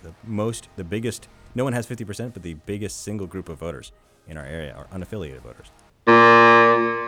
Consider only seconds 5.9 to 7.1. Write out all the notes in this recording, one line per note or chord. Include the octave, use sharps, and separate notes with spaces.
A#2